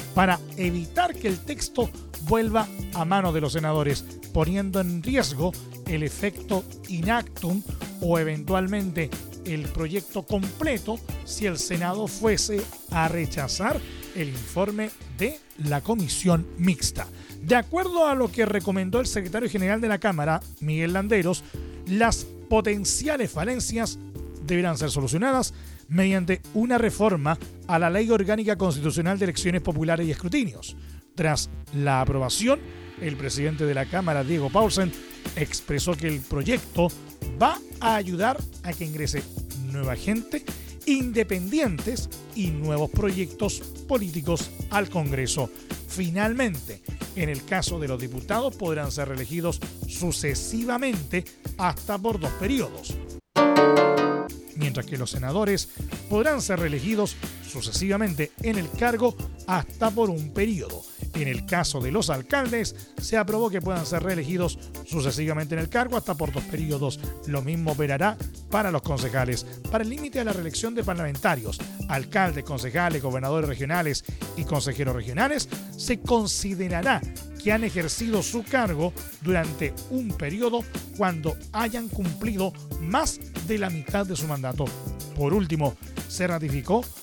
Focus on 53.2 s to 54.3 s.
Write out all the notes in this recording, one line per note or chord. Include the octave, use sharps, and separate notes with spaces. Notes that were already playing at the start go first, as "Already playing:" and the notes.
F#3 A#3 D4
D3 D#4 F#4
F#3 D4 F4
D3 B3 D#4